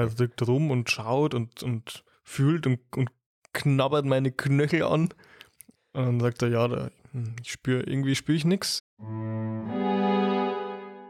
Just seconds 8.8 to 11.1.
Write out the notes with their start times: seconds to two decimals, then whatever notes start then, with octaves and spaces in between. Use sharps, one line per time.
9.02 A2
9.67 G3 B3 G#4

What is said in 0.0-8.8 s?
der drückt rum und schaut und, und fühlt und, und knabbert meine Knöchel an. Und dann sagt er, ja, da, hm, ich spüre, irgendwie spüre ich nichts.